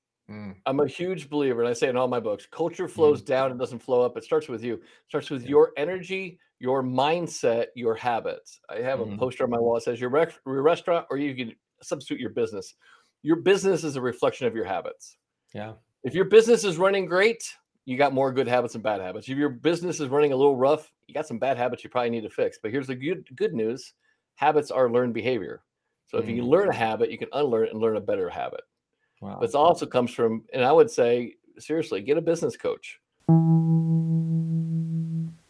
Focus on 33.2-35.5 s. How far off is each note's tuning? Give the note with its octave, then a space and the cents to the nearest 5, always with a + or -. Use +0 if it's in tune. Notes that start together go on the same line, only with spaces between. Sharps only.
E3 -20